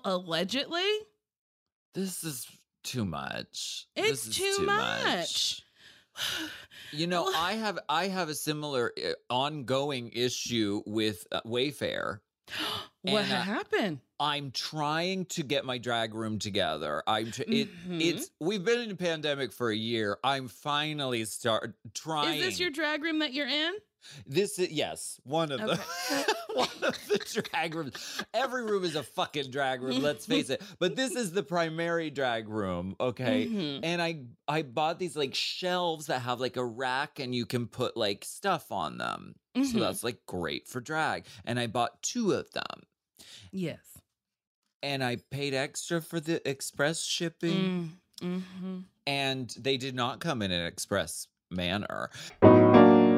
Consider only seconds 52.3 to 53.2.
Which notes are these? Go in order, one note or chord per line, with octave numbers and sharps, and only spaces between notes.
A2 F#3 B3 D#4
F#3 A#3 D4